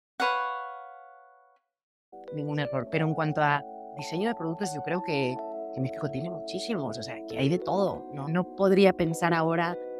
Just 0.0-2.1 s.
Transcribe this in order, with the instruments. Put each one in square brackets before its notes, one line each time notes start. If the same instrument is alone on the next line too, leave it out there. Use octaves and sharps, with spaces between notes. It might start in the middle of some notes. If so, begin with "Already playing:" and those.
[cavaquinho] B4 C#5 F5 F#5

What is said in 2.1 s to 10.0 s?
ningún error. Pero en cuanto a diseño de productos, yo creo que, que México tiene muchísimos, o sea, que hay de todo. ¿no? no podría pensar ahora